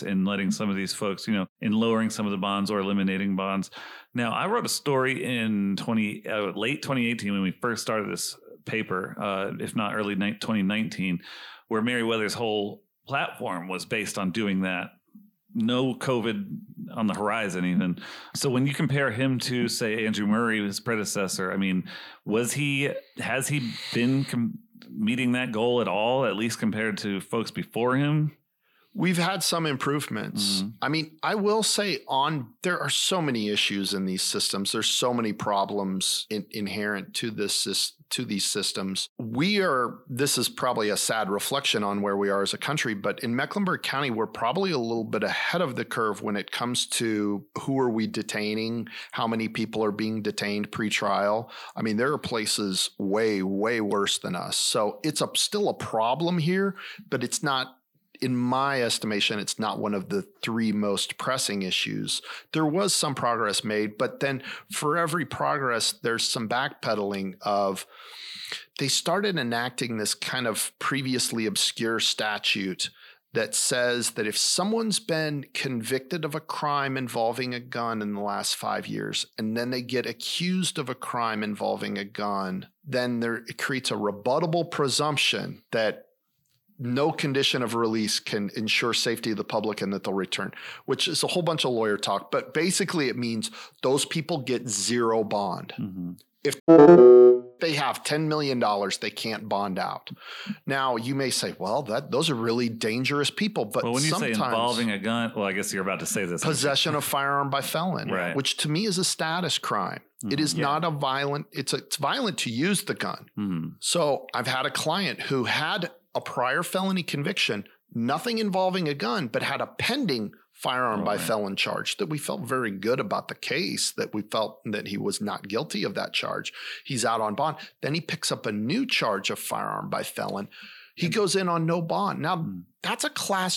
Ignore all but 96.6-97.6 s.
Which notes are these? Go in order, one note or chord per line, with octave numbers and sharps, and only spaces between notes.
E3
D3
F3
B2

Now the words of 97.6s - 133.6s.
they have $10 million, they can't bond out. Now, you may say, well, that those are really dangerous people. But Well, when you say involving a gun, well, I guess you're about to say this. possession of firearm by felon, Right. which to me is a status crime. It is not a violent, it's, a, it's violent to use the gun. Mhm. So I've had a client who had a prior felony conviction, nothing involving a gun, but had a pending firearm by oh, felon charge that we felt very good about the case, that we felt that he was not guilty of that charge. He's out on bond. Then he picks up a new charge of firearm by felon. He goes in on no bond. Now, hmm. that's a class